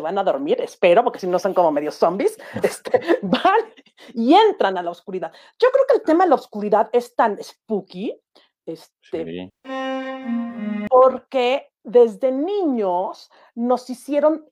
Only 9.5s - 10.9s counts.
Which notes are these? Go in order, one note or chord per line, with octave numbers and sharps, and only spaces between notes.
C4
A#3
G#3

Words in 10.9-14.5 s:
porque desde niños nos hicieron